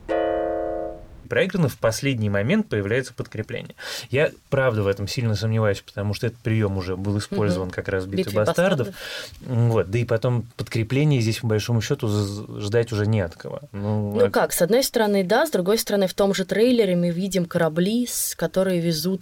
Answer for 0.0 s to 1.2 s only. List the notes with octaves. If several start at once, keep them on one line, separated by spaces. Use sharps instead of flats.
E4 A4 C5 C#5 D#5 F5